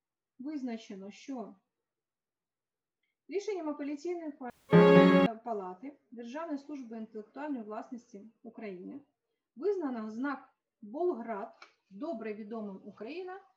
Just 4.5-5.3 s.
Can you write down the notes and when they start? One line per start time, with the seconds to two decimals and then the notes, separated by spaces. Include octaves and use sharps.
4.73 F3 G#3 C#4 G#4 C#5
4.96 F#3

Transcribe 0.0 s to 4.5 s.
визначено, що рішенням апеляційної